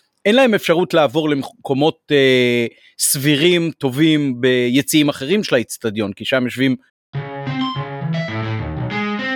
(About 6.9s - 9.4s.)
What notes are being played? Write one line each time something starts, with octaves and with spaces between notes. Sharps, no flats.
C#3
C4
C6
C#3
E3
E5
A2
A2
D#2
B1
G#3
C4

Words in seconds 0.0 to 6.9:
אין להם אפשרות לעבור למקומות אה, סבירים טובים ביציעים אחרים של האיצטדיון כי שם יושבים